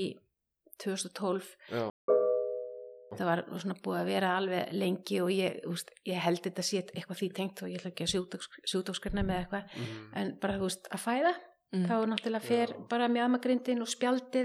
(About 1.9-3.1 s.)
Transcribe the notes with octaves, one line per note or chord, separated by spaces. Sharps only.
G#4 B4 D#5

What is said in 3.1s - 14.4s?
það var svona búið að vera alveg lengi og ég, úst, ég held þetta sé eitthvað því tengt og ég ætla ekki að sjúdókskrina með eitthvað mhm, en bara þú veist að fæða Mm. þá náttúrulega fer Já. bara mjamagrindin og spjaldið